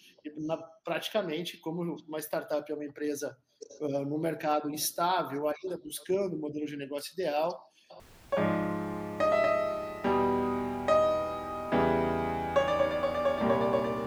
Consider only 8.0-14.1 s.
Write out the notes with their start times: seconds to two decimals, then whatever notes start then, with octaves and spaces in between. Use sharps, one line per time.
8.32 C#5
8.37 G#2 F3 G#3 D5
9.20 D#5
9.32 E5
9.44 D#5
10.04 E2 B2 G3
10.88 D#5
11.72 E2 C#3 E3 G3
12.56 C#5
12.68 D5
12.79 C#5
12.91 D5
13.03 C#5
13.14 D5
13.25 C#5
13.38 C2 A#2 G3 D5
13.50 C#5
13.61 D5
13.73 C#5
13.84 D5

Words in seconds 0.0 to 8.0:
E, na, praticamente, como uma startup é uma empresa uh, no mercado instável, ainda buscando o modelo de negócio ideal,